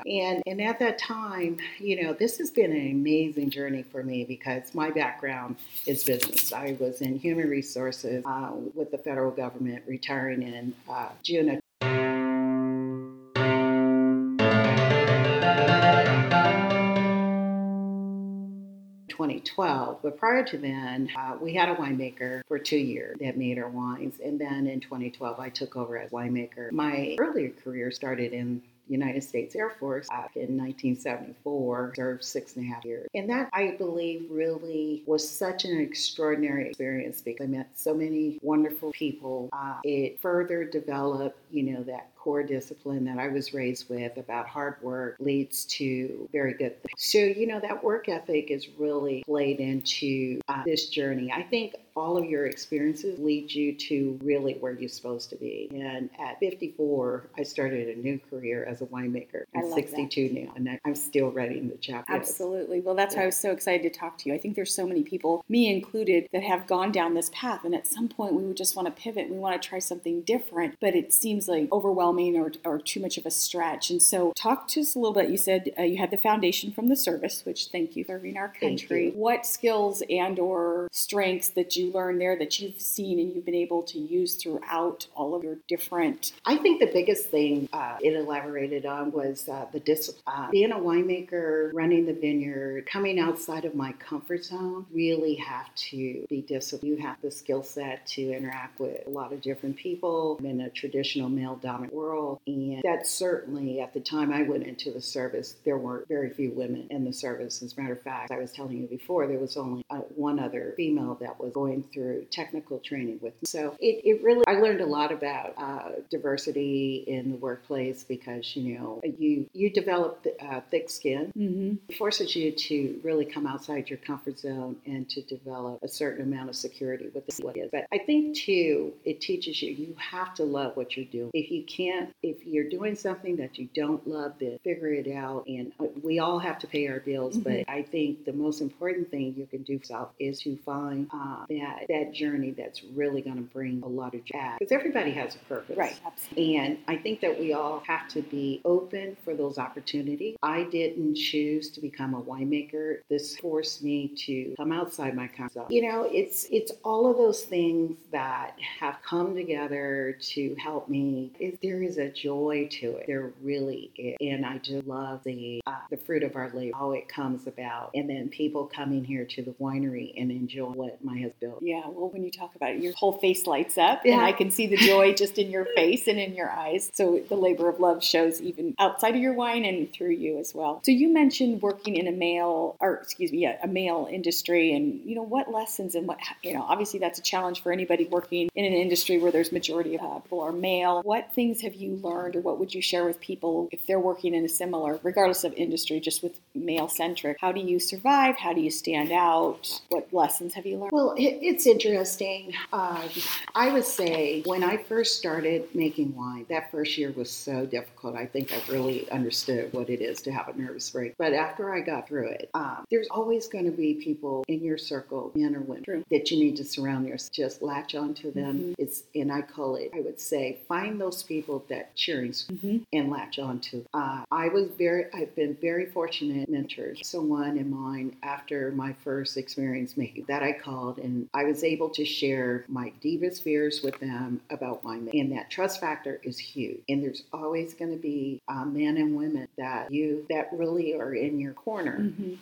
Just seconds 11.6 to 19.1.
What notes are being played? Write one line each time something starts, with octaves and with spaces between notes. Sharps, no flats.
C3
C3
A2
A2
C3
C3
D3
C3
D3
F3
D3
F3
F3
D3
C3
F3
G3
G3
G3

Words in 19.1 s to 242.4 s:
2012. But prior to then, uh, we had a winemaker for two years that made our wines. And then in 2012, I took over as winemaker. My earlier career started in United States Air Force in 1974, served six and a half years. And that, I believe, really was such an extraordinary experience because I met so many wonderful people. Uh, it further developed, you know, that core discipline that I was raised with about hard work leads to very good things. So, you know, that work ethic is really played into uh, this journey. I think all of your experiences lead you to really where you're supposed to be. And at 54, I started a new career as a winemaker. I'm 62 that. now, and I'm still writing the chapter. Absolutely. Well, that's yeah. why I was so excited to talk to you. I think there's so many people, me included, that have gone down this path, and at some point we would just want to pivot. We want to try something different, but it seems like overwhelming or, or too much of a stretch. And so, talk to us a little bit. You said uh, you had the foundation from the service, which thank you for serving our country. What skills and/or strengths that you learned there that you've seen and you've been able to use throughout all of your different? I think the biggest thing uh, it elaborated on was uh, the discipline. Uh, being a winemaker, running the vineyard, coming outside of my comfort zone, really have to be disciplined. You have the skill set to interact with a lot of different people in a traditional male dominant world. And that certainly, at the time I went into the service, there were very few women in the service. As a matter of fact, I was telling you before, there was only uh, one other female that was going through technical training with me. So it, it really, I learned a lot about uh, diversity in the workplace because, you know, you, you develop uh, thick skin. Mm-hmm. It forces you to really come outside your comfort zone and to develop a certain amount of security with what is. But I think too, it teaches you, you have to love what you're doing. If you can't, if you're doing something that you don't love, then figure it out. And uh, we all have to pay our bills, mm-hmm. but I think the most important thing you can do for yourself is to find uh, that that journey that's really going to bring a lot of joy. Because everybody has a purpose. Right. Absolutely. And I think that we all have to be open for those opportunities. I didn't choose to become a winemaker. This forced me to come outside my comfort zone. You know, it's it's all of those things that have come together to help me. It, there is a joy to it. There really is. And I do love the uh, the fruit of our labor, how it comes about, and then people coming here to the winery and enjoy what my husband built. Yeah, well, when you talk about it, your whole face lights up, yeah. and I can see the joy just in your face and in your eyes. So the labor of love shows even outside of your wine and through you as well. So you mentioned working in a male, or excuse me, yeah, a male industry, and you know what lessons and what you know. Obviously, that's a challenge for anybody working in an industry where there's majority of people are male. What things have you learned, or what would you share with people if they're working in a similar, regardless of industry, just with male centric? How do you survive? How do you stand out? What lessons have you learned? Well, it's interesting. Uh, I would say when I first started making wine, that first year was so difficult. I think I really understood what it is to have a nervous break. But after I got through it, um, there's always going to be people in your circle, men or women, True. that you need to surround yourself. Just latch onto them. Mm-hmm. It's and I call it. I would say find those people that cheering mm-hmm. and latch onto. Uh, I was very. I've been very fortunate mentors. Someone in mine after my first experience making that I called and I was able to share my deepest fears with them about my And that trust factor is huge. And there's always going to be uh, men and women that you that really are in your corner. Mm-hmm.